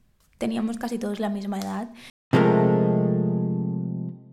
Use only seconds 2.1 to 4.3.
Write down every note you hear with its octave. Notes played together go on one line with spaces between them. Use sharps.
C3 F3 G#3 A3 A#4